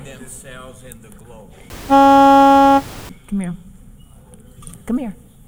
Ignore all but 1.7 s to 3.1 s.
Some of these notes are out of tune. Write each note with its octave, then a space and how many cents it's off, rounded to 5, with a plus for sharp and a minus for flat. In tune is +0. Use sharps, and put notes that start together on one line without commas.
C#4 -10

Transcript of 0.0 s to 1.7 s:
themselves in the glory.